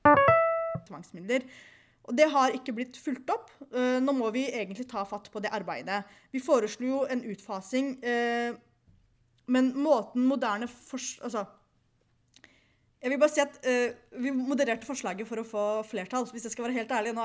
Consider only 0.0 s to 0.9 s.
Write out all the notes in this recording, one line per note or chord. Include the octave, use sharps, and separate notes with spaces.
D4
C#5
E5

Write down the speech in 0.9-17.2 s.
tvangsmidler. Og Det har ikke blitt fulgt opp. Eh, nå må vi egentlig ta fatt på det arbeidet. Vi foreslo jo en utfasing, eh, men måten moderne fors... Altså, jeg vil bare si at uh, Vi modererte forslaget for å få flertall, hvis jeg skal være helt ærlig. Nå